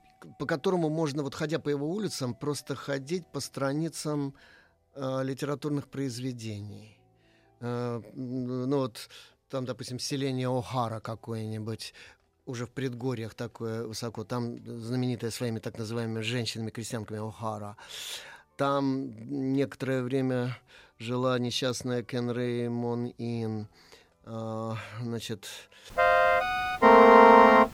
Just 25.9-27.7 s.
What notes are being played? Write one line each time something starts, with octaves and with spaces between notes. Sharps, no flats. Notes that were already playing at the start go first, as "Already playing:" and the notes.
C5 D#5 F5
F#5 D#6
A3 A#3 C4 A#4 A#5 C6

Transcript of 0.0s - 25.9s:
по которому можно, вот ходя по его улицам, просто ходить по страницам э, литературных произведений. Э, ну вот там, допустим, селение О'Хара какое-нибудь, уже в предгорьях такое высоко, там знаменитое своими так называемыми женщинами-крестьянками О'Хара. Там некоторое время жила несчастная Кенрей Мон Ин, э, значит,